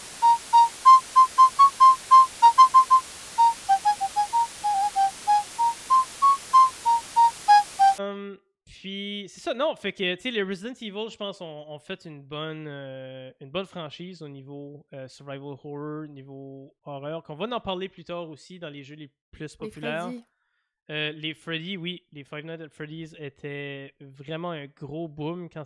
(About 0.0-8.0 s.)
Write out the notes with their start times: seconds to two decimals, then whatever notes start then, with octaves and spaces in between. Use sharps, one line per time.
0.22 A#5
0.53 A#5
0.86 C6
1.16 C6
1.38 C6
1.59 C#6
1.80 C6
2.11 C6
2.42 A#5
2.58 C6
2.74 C6
2.91 C6
3.38 A#5
3.69 G5
3.85 G#5
4.01 G5
4.16 G#5
4.33 A#5
4.64 G#5
4.74 G5
4.82 G#5
4.96 G5
5.27 G#5
5.59 A#5
5.90 C6
6.22 C#6
6.54 C6
6.86 A#5
7.16 A#5
7.48 G#5
7.79 G5